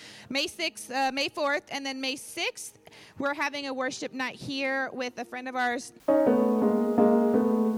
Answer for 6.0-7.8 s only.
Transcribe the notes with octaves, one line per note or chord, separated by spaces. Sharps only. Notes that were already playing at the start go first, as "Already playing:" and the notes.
C#4 D#4
A3 B3
G#3 A#3
G#3 A#3
A3 B3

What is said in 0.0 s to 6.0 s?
May sixth, uh, May fourth, and then May sixth, we're having a worship night here with a friend of ours.